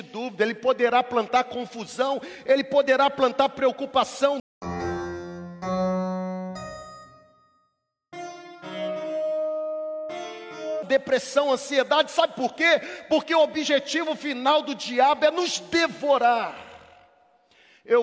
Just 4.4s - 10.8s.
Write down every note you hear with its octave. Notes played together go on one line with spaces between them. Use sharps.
F2
F3
F#3
D#5
F4
F#3 D#4
D#4
A3 F4
D#4